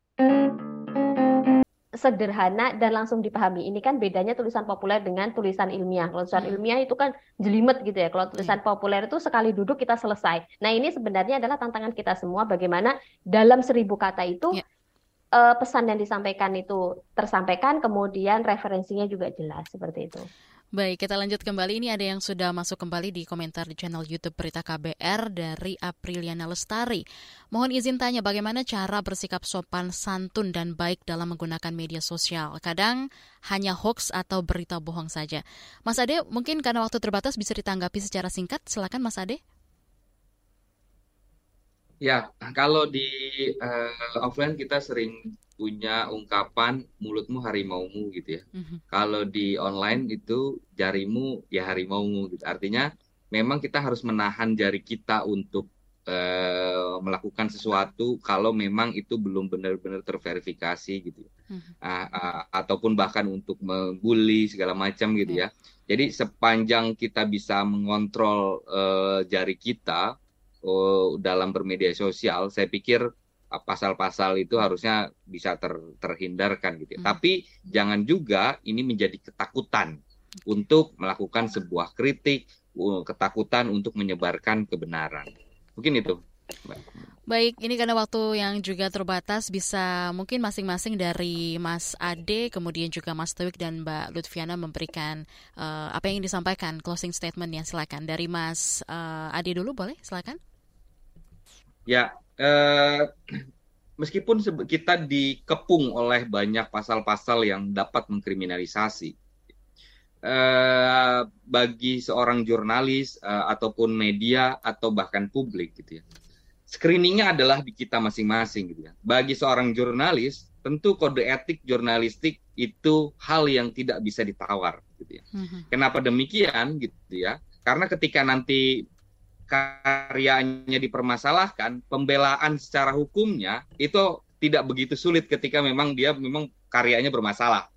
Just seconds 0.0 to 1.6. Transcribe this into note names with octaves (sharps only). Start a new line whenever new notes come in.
C4
D2 C#4
D2
D2
C#4
D2 C4
C3 C4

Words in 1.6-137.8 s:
sederhana dan langsung dipahami. Ini kan bedanya tulisan populer dengan tulisan ilmiah. Kalau tulisan hmm. ilmiah itu kan jelimet gitu ya. Kalau tulisan hmm. populer itu sekali duduk kita selesai. Nah ini sebenarnya adalah tantangan kita semua bagaimana dalam seribu kata itu yeah. uh, pesan yang disampaikan itu tersampaikan, kemudian referensinya juga jelas seperti itu. Baik, kita lanjut kembali. Ini ada yang sudah masuk kembali di komentar di channel YouTube Berita KBR dari Apriliana Lestari. Mohon izin tanya bagaimana cara bersikap sopan, santun, dan baik dalam menggunakan media sosial. Kadang hanya hoax atau berita bohong saja. Mas Ade, mungkin karena waktu terbatas bisa ditanggapi secara singkat. Silakan Mas Ade. Ya, kalau di uh, offline kita sering punya ungkapan mulutmu harimaumu gitu ya. Mm-hmm. Kalau di online itu jarimu ya harimaumu gitu. Artinya memang kita harus menahan jari kita untuk uh, melakukan sesuatu kalau memang itu belum benar-benar terverifikasi gitu ya. Mm-hmm. Uh, uh, ataupun bahkan untuk membuli segala macam gitu yeah. ya. Jadi sepanjang kita bisa mengontrol uh, jari kita uh, dalam bermedia sosial, saya pikir pasal-pasal itu harusnya bisa ter, terhindarkan gitu. Ya. Hmm. Tapi jangan juga ini menjadi ketakutan untuk melakukan sebuah kritik, ketakutan untuk menyebarkan kebenaran. Mungkin itu. Baik, ini karena waktu yang juga terbatas bisa mungkin masing-masing dari Mas Ade, kemudian juga Mas Tewik dan Mbak Lutfiana memberikan uh, apa yang disampaikan closing statement yang silakan dari Mas uh, Ade dulu boleh silakan. Ya, eh, meskipun kita dikepung oleh banyak pasal-pasal yang dapat mengkriminalisasi, eh, bagi seorang jurnalis eh, ataupun media atau bahkan publik gitu ya, screeningnya adalah di kita masing-masing gitu ya. Bagi seorang jurnalis, tentu kode etik jurnalistik itu hal yang tidak bisa ditawar gitu ya. Mm-hmm. Kenapa demikian gitu ya? Karena ketika nanti karyanya dipermasalahkan, pembelaan secara hukumnya itu tidak begitu sulit ketika memang dia memang karyanya bermasalah